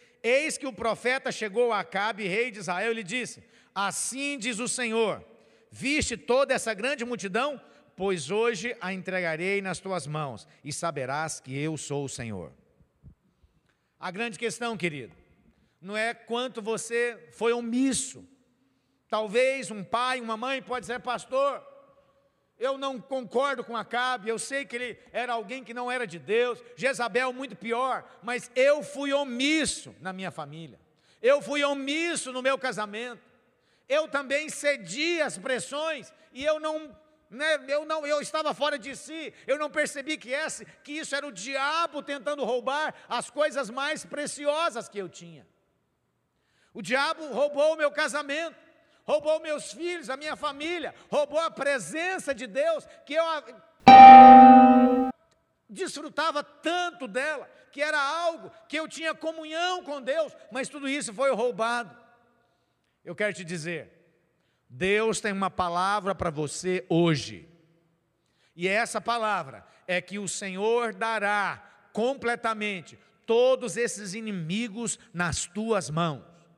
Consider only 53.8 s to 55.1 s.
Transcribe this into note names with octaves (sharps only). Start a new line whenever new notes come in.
B3 C4 D#5 G5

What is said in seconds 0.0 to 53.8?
Eis que o profeta chegou a Acabe, rei de Israel, e lhe disse: Assim diz o Senhor: Viste toda essa grande multidão? Pois hoje a entregarei nas tuas mãos, e saberás que eu sou o Senhor. A grande questão, querido, não é quanto você foi omisso. Talvez um pai, uma mãe pode dizer, pastor, eu não concordo com Acabe, eu sei que ele era alguém que não era de Deus, Jezabel muito pior, mas eu fui omisso na minha família, eu fui omisso no meu casamento, eu também cedi às pressões e eu não, né, eu não, eu estava fora de si, eu não percebi que, esse, que isso era o diabo tentando roubar as coisas mais preciosas que eu tinha. O diabo roubou o meu casamento, roubou meus filhos, a minha família, roubou a presença de Deus, que eu